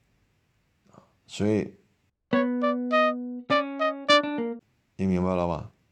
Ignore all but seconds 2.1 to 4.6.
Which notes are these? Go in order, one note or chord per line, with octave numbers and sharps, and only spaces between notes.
B3 C#5
D5
D#5
C#4 D5
D#5
D4 D5
D4
A#3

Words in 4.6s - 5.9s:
你明白了吧？